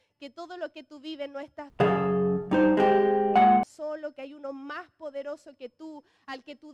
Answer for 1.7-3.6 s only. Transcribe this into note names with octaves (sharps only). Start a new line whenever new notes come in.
F#2 C#3 G#4 A4 F5
G2 D#4 C5
G#3 C4 G4
A#2 G#3 F#5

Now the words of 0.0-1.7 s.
que todo lo que tú vives no está